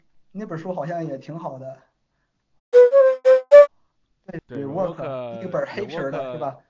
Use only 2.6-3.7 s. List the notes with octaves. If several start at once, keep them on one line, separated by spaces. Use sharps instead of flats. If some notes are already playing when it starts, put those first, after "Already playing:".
B4
C#5
C5
C5
D5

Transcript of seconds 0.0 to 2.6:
那本书好像也挺好的。